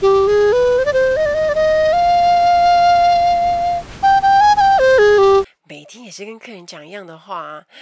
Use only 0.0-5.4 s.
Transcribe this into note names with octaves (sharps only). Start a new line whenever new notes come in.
G4
G#4
B4
C5
D5
C5
D#5
D5
D#5
D5
D#5
F5
G5
G5
G#5
G#5
G5
C5
G#4
G4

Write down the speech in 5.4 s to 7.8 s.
每天也是跟客人讲一样的话啊，